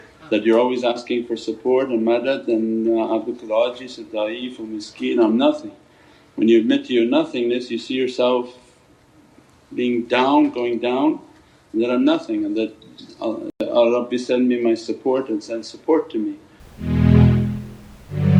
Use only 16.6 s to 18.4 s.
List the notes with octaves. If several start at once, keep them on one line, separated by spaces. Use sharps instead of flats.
E2 B2 G#3
G2 D3 F#3